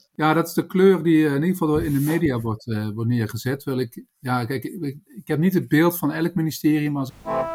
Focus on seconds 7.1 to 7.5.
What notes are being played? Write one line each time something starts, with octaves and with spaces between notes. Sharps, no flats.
C3 E3 A3 C4 E4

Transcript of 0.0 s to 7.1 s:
Ja, dat is de kleur die eh, in ieder geval in de media wordt, wordt neergezet. Terwijl ik, ja, kijk, ik, ik heb niet het beeld van elk ministerie, maar als